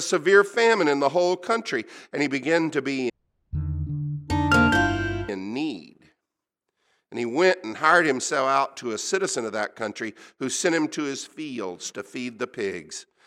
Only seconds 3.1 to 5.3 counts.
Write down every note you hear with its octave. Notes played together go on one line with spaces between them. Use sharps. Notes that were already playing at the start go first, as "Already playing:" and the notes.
E2 D3 D#3
D3 D4
F2 D3 D4 D#4
C3 A#3 F6
G1 G2 E4 F4 G6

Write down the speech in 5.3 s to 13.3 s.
in need. And he went and hired himself out to a citizen of that country who sent him to his fields to feed the pigs.